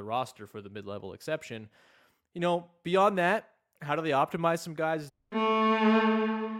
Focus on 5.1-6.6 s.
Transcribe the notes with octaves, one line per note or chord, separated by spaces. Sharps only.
A3